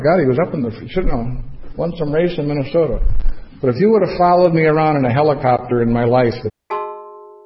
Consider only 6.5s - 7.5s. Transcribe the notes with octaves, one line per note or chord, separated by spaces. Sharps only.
F#4 G#4 D#5 A5 C6 E6